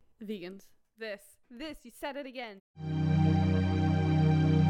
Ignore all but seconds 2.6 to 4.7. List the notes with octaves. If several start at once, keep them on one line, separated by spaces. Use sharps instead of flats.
F#2 D#3 G5